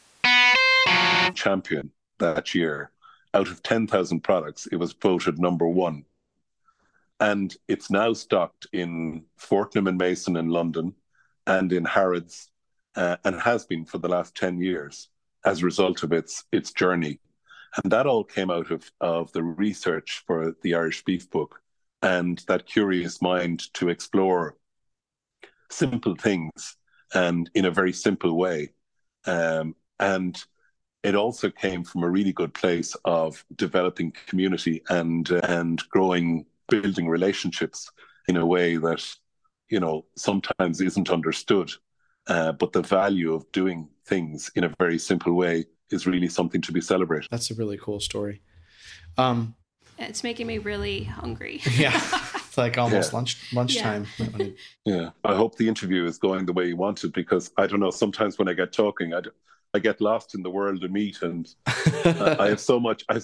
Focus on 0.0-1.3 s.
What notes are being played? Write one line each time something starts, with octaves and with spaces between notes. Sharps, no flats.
B3
C5
F3 F#3